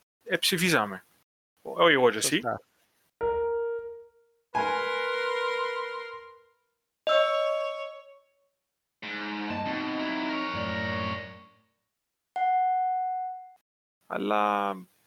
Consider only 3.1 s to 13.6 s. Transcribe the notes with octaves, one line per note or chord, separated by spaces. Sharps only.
A#4
A#4 B4 G#5 C6
C#5 D#5 E6
G#2
G2 A#3 D#5 A5
B2 C4 D#4 D#5
F#3 E4
A#4 C#5
F#2 A2 D5
F#5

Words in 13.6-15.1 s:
αλλά